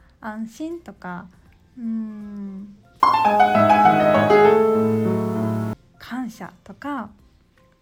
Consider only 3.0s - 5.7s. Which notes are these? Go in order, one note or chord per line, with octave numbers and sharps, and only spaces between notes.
C6
A5
G#3 G#5
F#5
G#2 E5
G#5
D#3 F#5
D#5
G#2 C#5
G#4
A3 A4
A2
F#3
A2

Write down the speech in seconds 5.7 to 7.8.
感謝とか